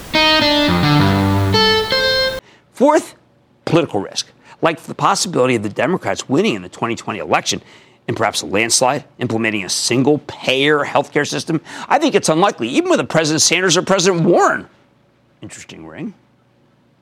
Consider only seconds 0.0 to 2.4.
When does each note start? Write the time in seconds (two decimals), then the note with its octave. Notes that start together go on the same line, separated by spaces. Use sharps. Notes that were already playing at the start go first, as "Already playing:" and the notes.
0.15 D#4
0.42 D4
0.68 F2
0.83 D3
1.00 G2
1.54 A4
1.92 C5